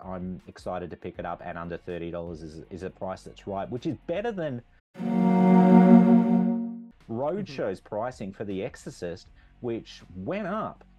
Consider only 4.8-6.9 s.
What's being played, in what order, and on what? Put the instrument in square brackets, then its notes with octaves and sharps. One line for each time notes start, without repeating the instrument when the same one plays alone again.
[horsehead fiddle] F#3 A#3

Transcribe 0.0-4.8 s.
I'm excited to pick it up, and under thirty dollars is is a price that's right, which is better than